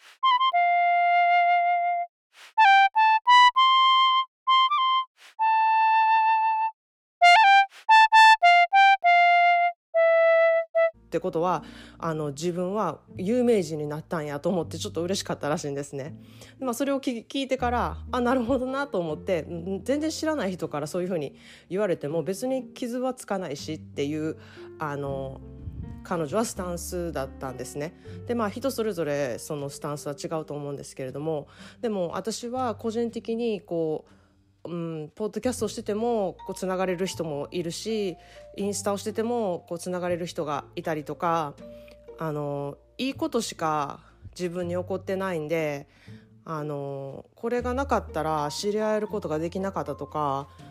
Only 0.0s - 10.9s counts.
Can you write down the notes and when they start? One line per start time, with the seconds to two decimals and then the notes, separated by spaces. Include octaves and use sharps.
0.23 C6
0.31 B5
0.39 C6
0.53 F5
2.58 A5
2.65 G5
2.95 A5
3.27 B5
3.56 C6
4.47 C6
4.70 D6
4.78 C6
5.39 A5
7.22 F5
7.36 A5
7.44 G5
7.89 A5
8.12 A5
8.43 F5
8.73 G5
9.04 F5
9.94 E5
10.75 E5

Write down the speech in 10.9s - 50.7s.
ってことはあの自分は有名人になったんやと思ってちょっと嬉しかったらしいんですね。まあ、それを聞いてからあなるほどなと思って全然知らない人からそういうふうに言われても別に傷はつかないしっていうあの彼女はスタンスだったんですね。でまあ人それぞれそのスタンスは違うと思うんですけれどもでも私は個人的にこううん、ポッドキャストをしててもこうつながれる人もいるしインスタをしててもこうつながれる人がいたりとかあのいいことしか自分に起こってないんであのこれがなかったら知り合えることができなかったとか、